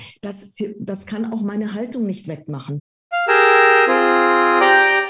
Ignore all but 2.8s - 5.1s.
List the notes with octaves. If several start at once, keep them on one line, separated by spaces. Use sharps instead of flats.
F5
G4 G#4 A#4 E6
C4 F4 G#4
G4 D5 G5 A#5